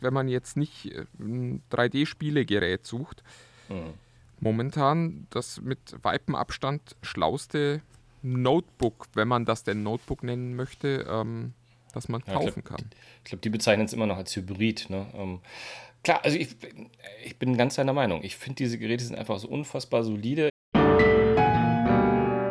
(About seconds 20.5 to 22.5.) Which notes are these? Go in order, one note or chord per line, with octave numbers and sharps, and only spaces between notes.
C2 F#2 D3 D#3 D4 A4 D5
A2 G3 B6
B2 D#3 E3 F#5 G#5
A#2 E3 A#3
D2 B2 G3
D5